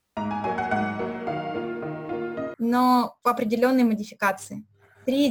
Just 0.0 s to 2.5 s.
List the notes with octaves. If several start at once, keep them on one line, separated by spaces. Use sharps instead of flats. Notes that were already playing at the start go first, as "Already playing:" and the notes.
G#2 A#5
G#5
F#3 A#3 G#5
F#5
G#2 F#5
F#3 A#3
D#3 F5
A#3 F4
D#3
A#3 F4
C#3 D#5